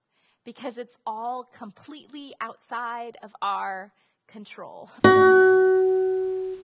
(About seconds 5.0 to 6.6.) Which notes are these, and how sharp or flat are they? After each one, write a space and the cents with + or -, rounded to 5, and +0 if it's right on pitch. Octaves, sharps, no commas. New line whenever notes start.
F#4 +25